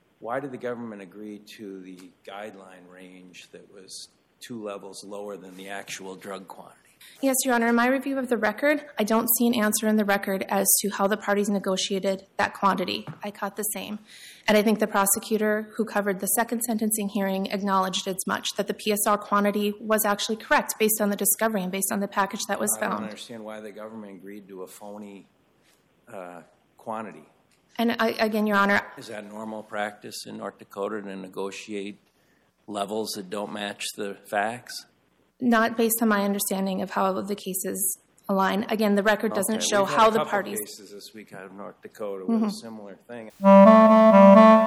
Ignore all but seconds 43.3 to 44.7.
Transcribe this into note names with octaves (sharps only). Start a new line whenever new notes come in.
G3
A3
A3
G3
A3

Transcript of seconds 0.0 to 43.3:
why did the government agree to the guideline range that was two levels lower than the actual drug quantity? Yes, Your Honor. In my review of the record, I don't see an answer in the record as to how the parties negotiated that quantity. I caught the same. And I think the prosecutor who covered the second sentencing hearing acknowledged as much, that the PSR quantity was actually correct based on the discovery and based on the package that was found. I don't understand why the government agreed to a phony uh, quantity. And I, again, Your Honor, Is that normal practice in North Dakota to negotiate levels that don't match the facts? Not based on my understanding of how the cases align. Again, the record doesn't show we've had how a the couple parties. Mm-hmm. cases this week out of North Dakota with a similar thing.